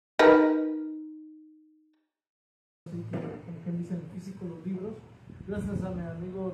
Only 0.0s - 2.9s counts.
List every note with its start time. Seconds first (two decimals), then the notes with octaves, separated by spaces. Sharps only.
0.19 D#4 A#4 B4